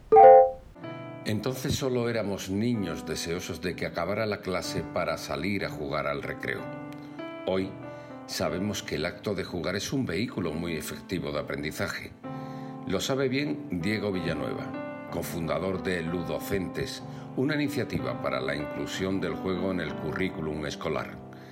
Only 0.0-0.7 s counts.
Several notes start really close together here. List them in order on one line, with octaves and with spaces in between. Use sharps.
A4 G5 F5 C5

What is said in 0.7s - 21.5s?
Entonces solo éramos niños deseosos de que acabara la clase para salir a jugar al recreo. Hoy sabemos que el acto de jugar es un vehículo muy efectivo de aprendizaje. Lo sabe bien Diego Villanueva, cofundador de Ludocentes, una iniciativa para la inclusión del juego en el currículum escolar.